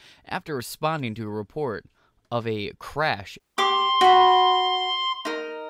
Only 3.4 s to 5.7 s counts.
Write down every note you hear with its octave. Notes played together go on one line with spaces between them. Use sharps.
G4 C6 D6
F#4 B5
D#4 A#4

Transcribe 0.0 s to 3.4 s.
after responding to a report of a crash